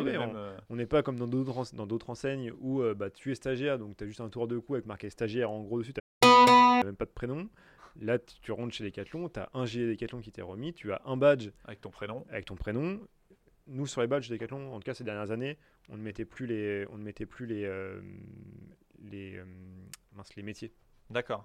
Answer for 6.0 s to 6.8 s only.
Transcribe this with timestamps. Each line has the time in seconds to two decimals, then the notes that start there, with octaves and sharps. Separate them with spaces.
6.23 B3
6.47 B3